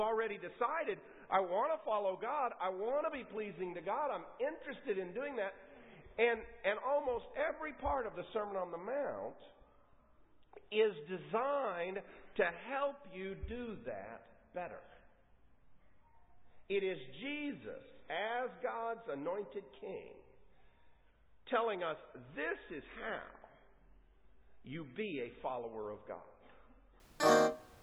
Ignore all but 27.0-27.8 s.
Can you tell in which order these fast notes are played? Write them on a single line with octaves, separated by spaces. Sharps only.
D4 D#3 F#4 A#3 C4